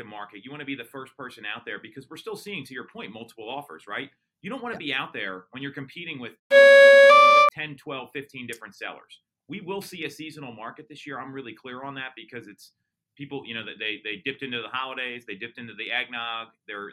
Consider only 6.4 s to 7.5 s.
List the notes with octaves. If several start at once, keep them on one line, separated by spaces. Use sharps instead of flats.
C#5
D5